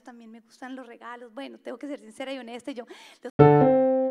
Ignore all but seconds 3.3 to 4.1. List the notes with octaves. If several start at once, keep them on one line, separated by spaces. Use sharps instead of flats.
D3 A4
C4